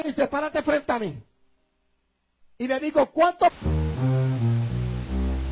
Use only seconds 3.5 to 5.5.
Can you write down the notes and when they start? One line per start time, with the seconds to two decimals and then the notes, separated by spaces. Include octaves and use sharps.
3.61 D#2
3.96 C3
4.37 A#2
4.67 B1
5.05 C2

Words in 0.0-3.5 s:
dice, párate frente a mí. Y le digo, ¿cuántos